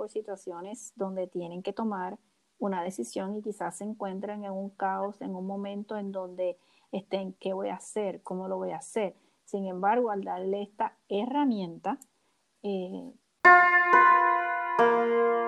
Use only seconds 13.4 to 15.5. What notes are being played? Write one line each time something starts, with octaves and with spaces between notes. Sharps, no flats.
F4
B4
A#3